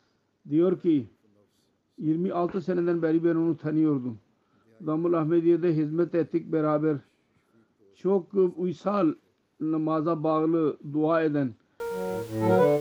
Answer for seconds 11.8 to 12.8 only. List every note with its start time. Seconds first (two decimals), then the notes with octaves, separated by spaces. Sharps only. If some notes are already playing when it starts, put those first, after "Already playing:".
Already playing: A#4
11.90 F#3
12.07 A2
12.24 A2
12.41 F#3 A4
12.49 A#4
12.58 D3 B4